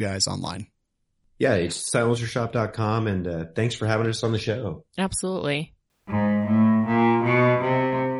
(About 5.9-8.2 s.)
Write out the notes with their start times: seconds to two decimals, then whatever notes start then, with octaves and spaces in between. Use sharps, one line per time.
6.08 G#2
6.47 A2
6.85 A#2
7.23 B2
7.62 C3